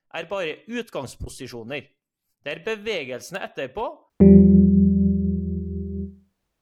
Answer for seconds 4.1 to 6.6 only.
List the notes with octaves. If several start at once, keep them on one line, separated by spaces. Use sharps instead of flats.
E2 F3 G3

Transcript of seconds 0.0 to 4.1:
er bare utgangsposisjoner. Det er bevegelsene etterpå